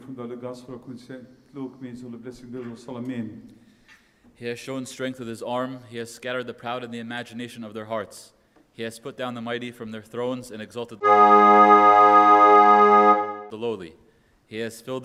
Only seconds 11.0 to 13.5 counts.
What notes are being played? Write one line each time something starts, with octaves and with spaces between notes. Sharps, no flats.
G#2 G#4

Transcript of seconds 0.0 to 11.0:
from the Gospel according to St. Luke means all the blessing of the Amen. He has shown strength with his arm. He has scattered the proud in the imagination of their hearts. He has put down the mighty from their thrones and exalted